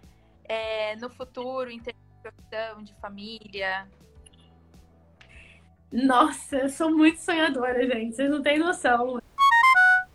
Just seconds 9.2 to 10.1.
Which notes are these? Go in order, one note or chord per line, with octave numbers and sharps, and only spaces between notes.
C#6
A#5
C6
F#5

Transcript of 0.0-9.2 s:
é, no futuro, em termos de profissão, de família? Nossa, eu sou muito sonhadora, gente. Vocês não têm noção.